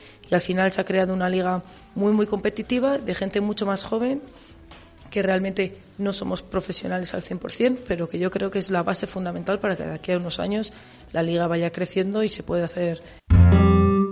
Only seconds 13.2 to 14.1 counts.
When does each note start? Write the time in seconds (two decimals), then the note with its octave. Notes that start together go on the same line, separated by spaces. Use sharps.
13.30 F2 A#2
13.52 G3